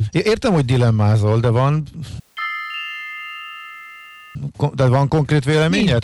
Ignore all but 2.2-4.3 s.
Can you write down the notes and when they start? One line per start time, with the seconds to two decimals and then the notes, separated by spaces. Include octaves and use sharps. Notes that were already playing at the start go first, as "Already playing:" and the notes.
2.37 D#6 E6 A6 C7 G7
2.70 E7 F7